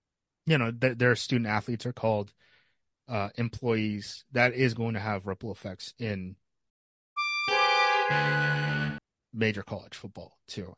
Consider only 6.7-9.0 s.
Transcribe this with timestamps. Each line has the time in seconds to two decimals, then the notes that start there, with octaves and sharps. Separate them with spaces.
7.16 D6
7.48 G4 G#4 B4 C5
8.10 D2 D3 F#6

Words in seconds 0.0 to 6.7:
you know, th- their student athletes are called uh, employees, that is going to have ripple effects in